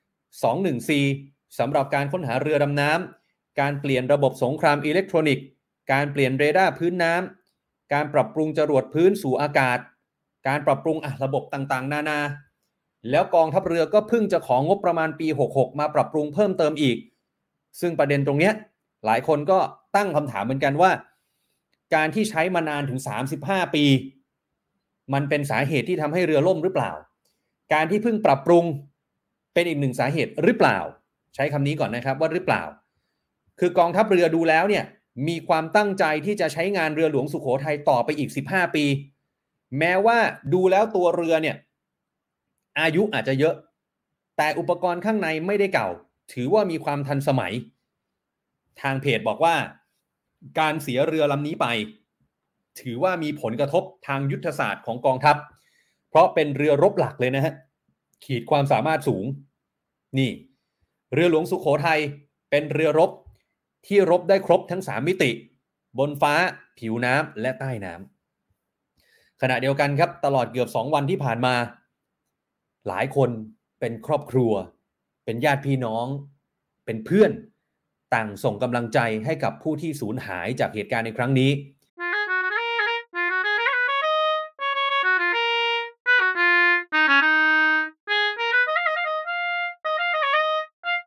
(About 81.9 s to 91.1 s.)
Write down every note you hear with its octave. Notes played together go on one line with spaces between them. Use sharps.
F4
G#4
F#4
F#4
G#4
A#4
G#4
A#4
F4
F#4
G#4
A#4
C#5
B4
C#5
D#5
C#5
C#5
C#5
F#4
F4
A#4
B4
F#4
F4
D#4
C#4
D#4
G#4
A#4
B4
D#5
F5
D#5
F5
D#5
F5
D#5
F5
D#5
C#5
D#5
F5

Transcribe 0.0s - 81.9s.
21C สำหรับการค้นหาเรือดำน้ำการเปลี่ยนระบบสงครามอิเล็กทรอนิกส์การเปลี่ยนเรดาร์พื้นน้ำการปรับปรุงจรวดพื้นสู่อากาศการปรับปรุงอะระบบต่างๆ นานา แล้วกองทัพเรือก็เพิ่งจะของงบประมาณปี 66 มาปรับปรุงเพิ่มเติมอีก ซึ่งประเด็นตรงนี้หลายคนก็ตั้งคำถามเหมือนกันว่าการที่ใช้มานานถึง 35 ปี มันเป็นสาเหตุที่ทำให้เรือล่มหรือเปล่าการที่เพิ่งปรับปรุงเป็นอีกหนึ่งสาเหตุหรือเปล่าใช้คำนี้ก่อนนะครับว่าหรือเปล่าคือกองทัพเรือดูแล้วเนี่ย มีความตั้งใจที่จะใช้งานเรือหลวงสุขโขทัยต่อไปอีก 15 ปี แม้ว่าดูแล้วตัวเรือเนี่ยอายุอาจจะเยอะแต่อุปกรณ์ข้างในไม่ได้เก่าถือว่ามีความทันสมัยทางเพจบอกว่าการเสียเรือลำนี้ไปถือว่ามีผลกระทบทางยุทธศาสตร์ของกองทัพเพราะเป็นเรือรบหลักเลยนะฮะขีดความสามารถสูงนี่เรือหลวงสุขโขทัยเป็นเรือรบที่รบได้ครบทั้งสามมิติบนฟ้าผิวน้ำและใต้น้ำขณะเดียวกันครับตลอดเกือบสองวันที่ผ่านมาหลายคนเป็นครอบครัวเป็นญาติพี่น้องเป็นเพื่อนต่างส่งกำลังใจให้กับผู้ที่สูญหายจากเหตุการณ์ในครั้งนี้